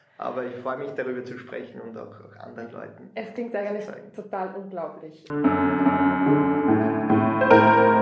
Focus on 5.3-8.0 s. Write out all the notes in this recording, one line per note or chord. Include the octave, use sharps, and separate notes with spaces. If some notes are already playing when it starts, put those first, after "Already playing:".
Already playing: D3
F#2
F#2
D3
A2
A2
C5
A2 A#4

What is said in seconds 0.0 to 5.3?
Aber ich freue mich darüber zu sprechen und auch, auch anderen Leuten. Es klingt eigentlich total unglaublich.